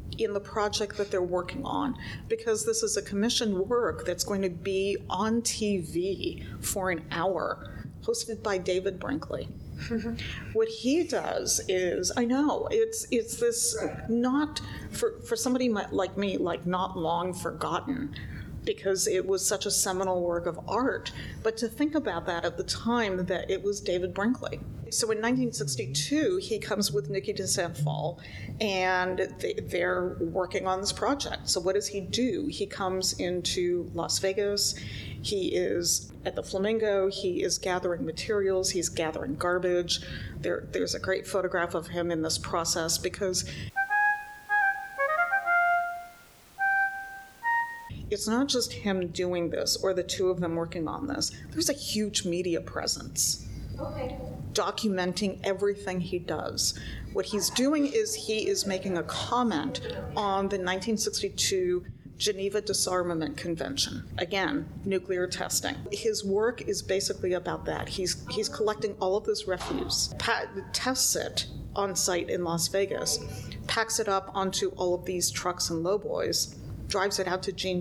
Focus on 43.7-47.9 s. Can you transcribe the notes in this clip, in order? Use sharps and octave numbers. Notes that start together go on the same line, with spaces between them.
G5
G#5
G#5
G5
C#5
D#5
F5
G5
F5
G5
A#5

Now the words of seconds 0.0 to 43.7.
in the project that they're working on because this is a commissioned work that's going to be on TV for an hour, hosted by David Brinkley. Mm-hmm. what he does is, I know it's it's this not for for somebody like me, like not long forgotten because it was such a seminal work of art. But to think about that at the time that it was David Brinkley. So in 1962, he comes with Niki de Saint Phalle, and they, they're working on this project. So what does he do? He comes into Las Vegas. He is at the Flamingo. He is gathering materials. He's gathering garbage. There, there's a great photograph of him in this process because